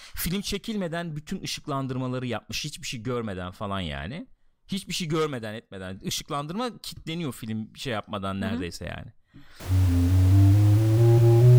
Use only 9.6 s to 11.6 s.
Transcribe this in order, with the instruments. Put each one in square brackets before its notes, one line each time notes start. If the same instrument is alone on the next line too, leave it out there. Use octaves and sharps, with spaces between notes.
[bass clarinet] F#2
F2
F#2
G2
G#2
A2
A#2
A#2
B2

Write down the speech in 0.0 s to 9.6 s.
Film çekilmeden bütün ışıklandırmaları yapmış hiçbir şey görmeden falan yani. Hiçbir şey görmeden etmeden ışıklandırma kitleniyor film şey yapmadan neredeyse yani.